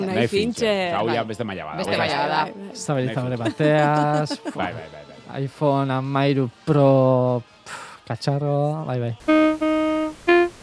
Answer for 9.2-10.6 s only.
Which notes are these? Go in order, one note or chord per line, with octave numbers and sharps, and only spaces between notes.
D#4
D#4
F4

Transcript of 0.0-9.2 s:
Unai Fincher. Hau ja Bai. beste maila bada. Beste maila da. Zabalitza bere bateaz, Bai, bai, bai. bai. iPhone amairu Pro katxarro, bai, bai.